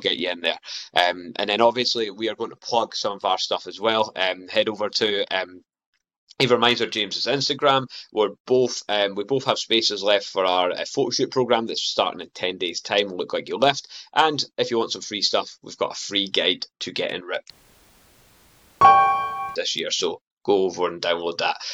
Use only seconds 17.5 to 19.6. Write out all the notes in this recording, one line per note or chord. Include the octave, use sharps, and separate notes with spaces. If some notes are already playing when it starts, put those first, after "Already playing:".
G5 C#6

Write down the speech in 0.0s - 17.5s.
get you in there. Um, and then obviously we are going to plug some of our stuff as well. Um, head over to um, either mine or James's Instagram. We're both um, we both have spaces left for our uh, photo shoot program that's starting in ten days' time. Look like you left. And if you want some free stuff, we've got a free guide to getting ripped